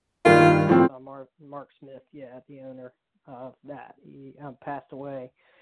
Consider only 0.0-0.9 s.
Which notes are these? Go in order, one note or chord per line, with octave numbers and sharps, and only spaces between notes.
G2 D#3 A#3 F4
A2 F3 C4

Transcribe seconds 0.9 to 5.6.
Uh, Mark Mark Smith, yeah, the owner of that. He um, passed away